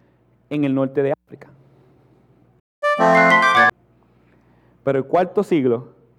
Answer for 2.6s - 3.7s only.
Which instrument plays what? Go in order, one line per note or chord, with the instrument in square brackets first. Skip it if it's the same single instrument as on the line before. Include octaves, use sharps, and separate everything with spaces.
[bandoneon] D5
F3 A3 C4
[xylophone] F#6 C7
C6 B6
[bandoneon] D6 [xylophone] G6
[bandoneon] A#2 F#5 [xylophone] D6 G#6 A6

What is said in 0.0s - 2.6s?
en el norte de África.